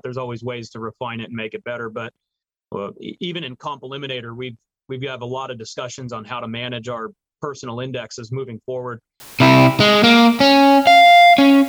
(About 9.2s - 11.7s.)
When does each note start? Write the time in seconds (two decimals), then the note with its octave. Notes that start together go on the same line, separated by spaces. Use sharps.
9.40 C3 E4
9.80 G#3
10.04 A#3
10.40 C#4
10.87 F5
11.38 C#4